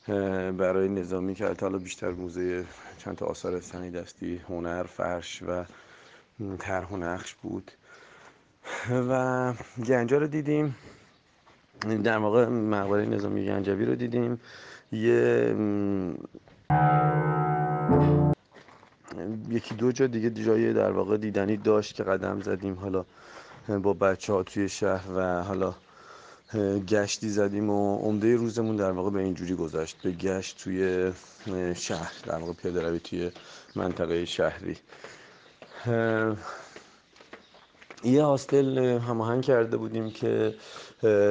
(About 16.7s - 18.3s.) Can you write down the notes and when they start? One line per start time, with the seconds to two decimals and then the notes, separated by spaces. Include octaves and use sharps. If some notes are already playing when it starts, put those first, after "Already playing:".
Already playing: D2 D#3
17.89 F2 D3 F3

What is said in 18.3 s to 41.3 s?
یکی دو جا دیگه جای در واقع دیدنی داشت که قدم زدیم. حالا با بچه ها توی شهر و حالا گشتی زدیم و عمده روزمون در واقع به اینجوری گذشت. به گشت توی شهر در واقع پیاده روی توی منطقه شهری. یه هاستل هماهنگ کرده بودیم که